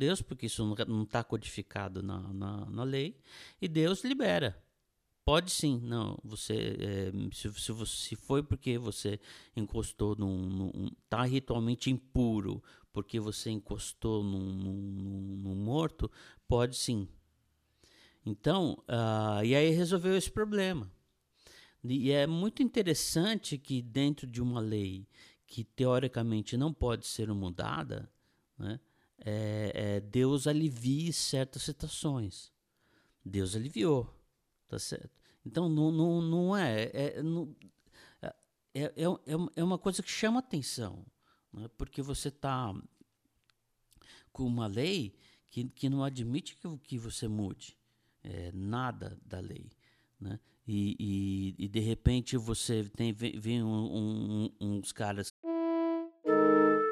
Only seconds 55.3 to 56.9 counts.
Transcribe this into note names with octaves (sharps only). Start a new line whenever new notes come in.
E4
D#3 G#3 D#4 A4 A#4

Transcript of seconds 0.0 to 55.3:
Deus, porque isso não está codificado na, na, na, lei, e Deus libera. Pode sim, não. Você é, se, se, se, foi porque você encostou num, num tá ritualmente impuro, porque você encostou num, num, num morto, pode sim. Então, uh, e aí resolveu esse problema. E é muito interessante que dentro de uma lei que teoricamente não pode ser mudada, né, é, é, Deus alivie certas situações. Deus aliviou, tá certo? Então não, não, não é, é, não, é, é, é, é uma coisa que chama atenção, né, porque você está com uma lei que, que não admite que, que você mude é, nada da lei. Né? E, e, e, de repente você tem vem um, um, uns caras